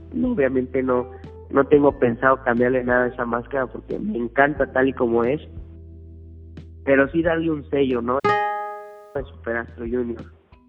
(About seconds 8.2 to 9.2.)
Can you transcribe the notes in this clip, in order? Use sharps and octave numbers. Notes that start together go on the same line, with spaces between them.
G#4 D#5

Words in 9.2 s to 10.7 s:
De Superastro Junior.